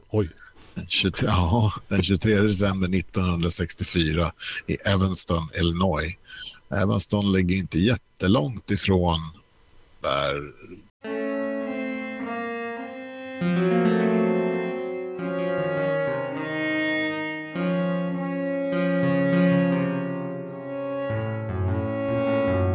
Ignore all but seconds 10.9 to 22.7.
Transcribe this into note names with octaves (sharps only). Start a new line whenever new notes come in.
A3 C#4
C4
A#3
C4
F3
F#3
A#3
A3
F#3 C4
F3 C#4
F3
D#3
D#3
C3
D#3 D#4
F3 C#4
C#4
F3
C#3
F3
C#3
C3
C#4
A2
F#2
A2 C#4
A#2
A2
F#2